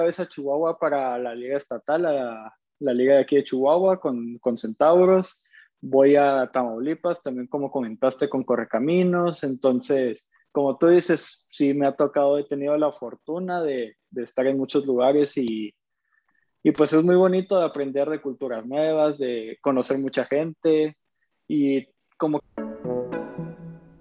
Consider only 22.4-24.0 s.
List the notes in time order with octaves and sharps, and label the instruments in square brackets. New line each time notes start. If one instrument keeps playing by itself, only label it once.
[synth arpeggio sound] A3 D4 A4 C#5
[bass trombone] B2 [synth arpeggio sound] E3
[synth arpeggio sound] A3 C#4 E4 B4
E3